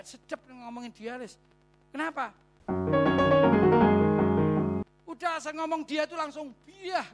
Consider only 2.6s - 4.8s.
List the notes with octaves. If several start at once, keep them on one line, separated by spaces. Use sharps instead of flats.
F#2
D#3
C#4 C#5
F#2 C#4 C#5
C#4 C#5
D#3
C#4 C#5
F#2 A#3 A#4
G#3 G#4
D#3 F#3 F#4
A#3 A#4
F#2 G#3 G#4
D#3
F#2
D#3
F#2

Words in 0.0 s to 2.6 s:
sedap ngomongin dia. Kenapa?